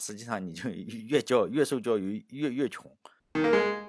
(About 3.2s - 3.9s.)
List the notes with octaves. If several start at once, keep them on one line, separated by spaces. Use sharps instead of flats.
D#3
A#3
G#3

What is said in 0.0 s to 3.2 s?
实际上，你就越教越受教育越越穷，